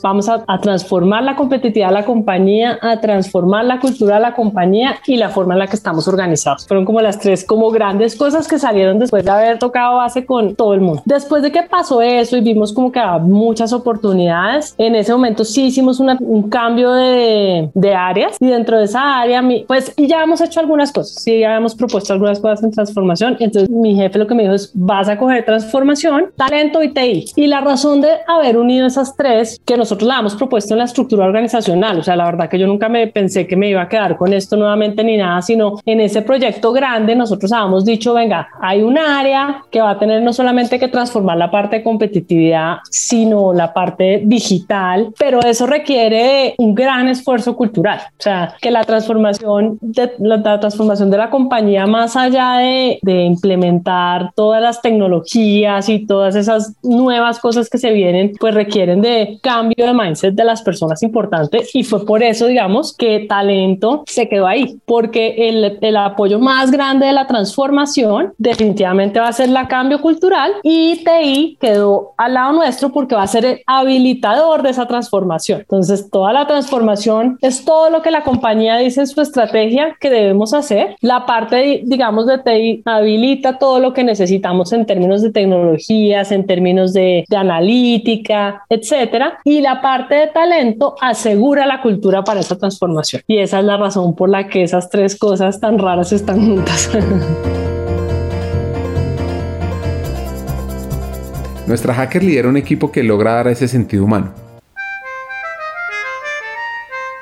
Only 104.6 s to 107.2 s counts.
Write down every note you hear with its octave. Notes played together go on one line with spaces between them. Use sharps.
G5
C5
G5
E5
D#5
F5
G#4
C5
D5
A4
A#5
C5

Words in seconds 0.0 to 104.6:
vamos a, a transformar la competitividad de la compañía, a transformar la cultura de la compañía y la forma en la que estamos organizados. Fueron como las tres como grandes cosas que salieron después de haber tocado base con todo el mundo. Después de que pasó eso y vimos como que había muchas oportunidades, en ese momento sí hicimos un cambio de, de, áreas y dentro de esa área, pues ya hemos hecho algunas cosas, sí, ya hemos propuesto algunas cosas en transformación. Entonces mi jefe lo que me dijo es, vas a coger transformación, talento y TI. Y la razón de haber unido esas tres, que nosotros la hemos propuesto en la estructura organizacional, o sea, la verdad que yo nunca me pensé que me iba a quedar con esto nuevamente ni nada, sino en ese proyecto grande nosotros habíamos dicho, venga, hay un área que va a tener no solamente que transformar la parte de competitividad, sino la parte digital, pero eso requiere un gran esfuerzo cultural. O sea, que la transformación de la, transformación de la compañía, más allá de, de implementar todas las tecnologías y todas esas nuevas cosas que se vienen, pues requieren de cambio de mindset de las personas importantes y fue por eso, digamos, que talento se quedó ahí, porque el, el apoyo más grande de la transformación definitivamente va a ser la cambio cultural y TI quedó al lado nuestro porque va a ser el habilitador de esa transformación. Entonces, toda la transformación es todo lo que la compañía dice en su estrategia que debemos hacer. La parte, digamos, de TI habilita todo lo que necesitamos en términos de tecnologías, en términos de, de analítica, etcétera. Y la parte de talento asegura la cultura para esa transformación. Y esa es la razón por la que esas tres cosas tan raras están juntas. Nuestra hacker lidera un equipo que logra dar ese sentido humano,